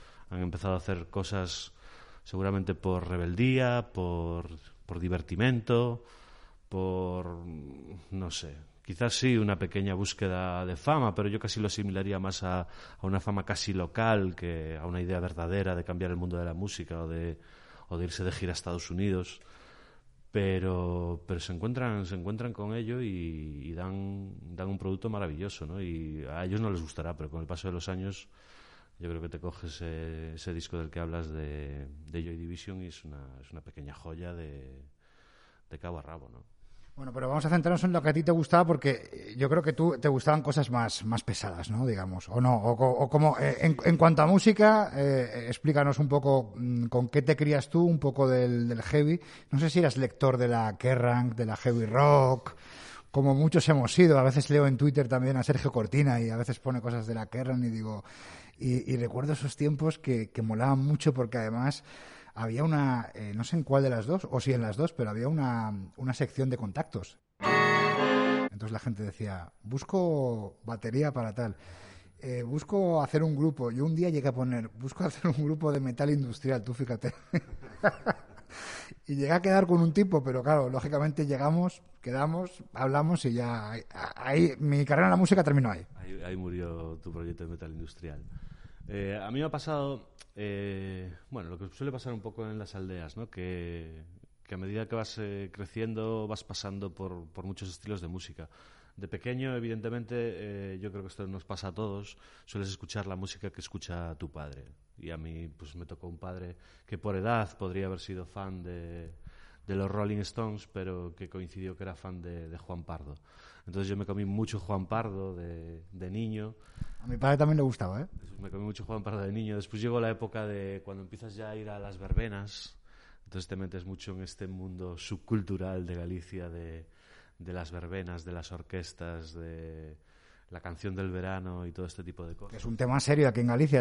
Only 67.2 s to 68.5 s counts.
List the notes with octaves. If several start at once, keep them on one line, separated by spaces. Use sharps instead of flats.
A#2 D#3 G#3 F#4 C#6
D3 G#3 C4 F4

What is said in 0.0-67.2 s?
Han empezado a hacer cosas seguramente por rebeldía, por, por divertimento, por, no sé, quizás sí una pequeña búsqueda de fama, pero yo casi lo asimilaría más a, a, una fama casi local que a una idea verdadera de cambiar el mundo de la música o de, o de irse de gira a Estados Unidos. Pero, pero se encuentran, se encuentran con ello y, dan, dan un producto maravilloso, ¿no? Y a ellos no les gustará, pero con el paso de los años yo creo que te coges ese, disco del que hablas de, de Joy Division y es una, es una pequeña joya de, de cabo a rabo, ¿no? Bueno, pero vamos a centrarnos en lo que a ti te gustaba porque yo creo que tú te gustaban cosas más, más pesadas, ¿no? Digamos, o no, o, como eh, en, cuanto a música, eh, explícanos un poco mm, con qué te crías tú, un poco del, heavy. No sé si eras lector de la Kerrang, de la heavy rock, como muchos hemos sido. A veces leo en Twitter también a Sergio Cortina y a veces pone cosas de la Kerrang y digo, y, recuerdo esos tiempos que molaban mucho porque además había una, eh, no sé en cuál de las dos, o si en las dos, pero había una, una sección de contactos.